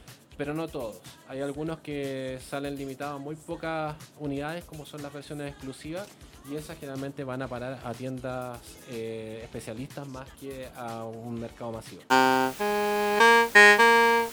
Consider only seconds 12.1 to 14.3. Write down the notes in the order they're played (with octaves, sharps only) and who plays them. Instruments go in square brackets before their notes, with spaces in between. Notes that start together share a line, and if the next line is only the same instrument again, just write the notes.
[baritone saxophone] C3
G#3
A#3
G#3
A#3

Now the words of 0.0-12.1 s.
pero no todos. Hay algunos que salen limitados a muy pocas unidades, como son las versiones exclusivas, y esas generalmente van a parar a tiendas eh, especialistas más que a un mercado masivo.